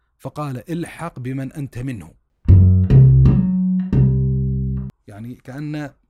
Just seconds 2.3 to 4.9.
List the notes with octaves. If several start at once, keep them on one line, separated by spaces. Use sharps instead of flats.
F#2
C2
F#3
C2